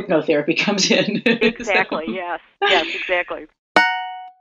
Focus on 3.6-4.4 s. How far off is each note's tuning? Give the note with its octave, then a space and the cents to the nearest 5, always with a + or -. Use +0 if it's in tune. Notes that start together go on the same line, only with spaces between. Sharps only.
F#5 +0 A#5 +0